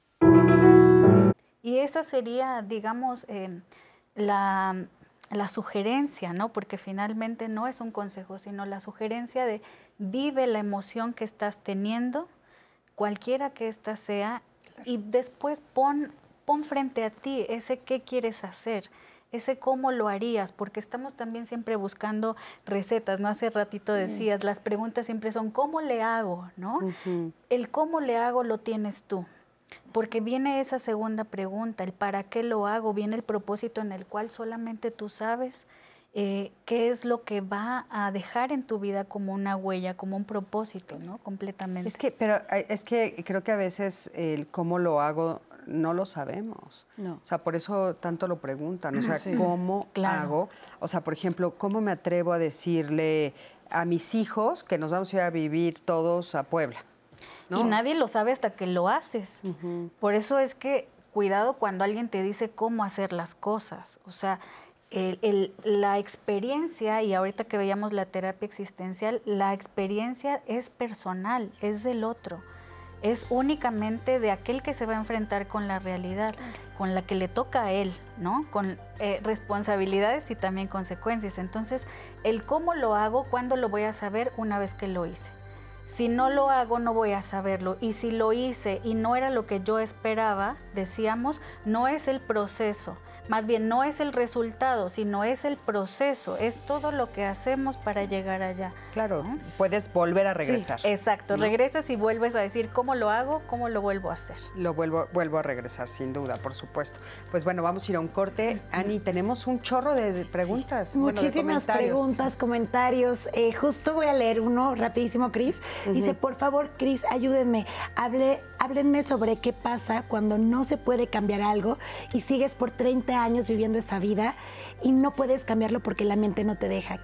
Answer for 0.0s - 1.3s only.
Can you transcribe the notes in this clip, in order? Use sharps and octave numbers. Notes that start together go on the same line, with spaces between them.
E2 B2 F#3 E4
E4
E4
F#4
A2 E3 G3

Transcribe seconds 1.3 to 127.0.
Y esa sería, digamos, eh, la, la sugerencia, ¿no? Porque finalmente no es un consejo, sino la sugerencia de vive la emoción que estás teniendo, cualquiera que ésta sea, y después pon, pon frente a ti ese qué quieres hacer ese cómo lo harías, porque estamos también siempre buscando recetas, ¿no? Hace ratito decías, las preguntas siempre son, ¿cómo le hago? ¿No? El cómo le hago lo tienes tú. Porque viene esa segunda pregunta, el para qué lo hago, viene el propósito en el cual solamente tú sabes eh, qué es lo que va a dejar en tu vida como una huella, como un propósito, ¿no? Completamente. Es que, pero es que creo que a veces el cómo lo hago no lo sabemos. No. O sea, por eso tanto lo preguntan. O sea, ¿cómo hago? O sea, por ejemplo, ¿cómo me atrevo a decirle a mis hijos que nos vamos a ir a vivir todos a Puebla? Y nadie lo sabe hasta que lo haces. Por eso es que cuidado cuando alguien te dice cómo hacer las cosas. O sea, la experiencia, y ahorita que veíamos la terapia existencial, la experiencia es personal, es del otro es únicamente de aquel que se va a enfrentar con la realidad, con la que le toca a él, ¿no? Con eh, responsabilidades y también consecuencias. Entonces, el cómo lo hago, cuándo lo voy a saber una vez que lo hice. Si no lo hago, no voy a saberlo. Y si lo hice y no era lo que yo esperaba, decíamos, no es el proceso, más bien no es el resultado, sino es el proceso, es todo lo que hacemos para llegar allá. Claro, puedes volver a regresar. exacto, regresas y vuelves a decir cómo lo hago, cómo lo vuelvo a hacer. Lo vuelvo, vuelvo a regresar, sin duda, por supuesto. Pues bueno, vamos a ir a un corte. Ani, tenemos un chorro de preguntas. Muchísimas preguntas, comentarios. Eh, justo voy a leer uno rapidísimo, Cris. Dice, por favor, Cris, ayúdenme. Hable, háblenme sobre qué pasa cuando no se puede cambiar algo y sigues por 30 años viviendo esa vida y no puedes cambiarlo porque la mente no te deja.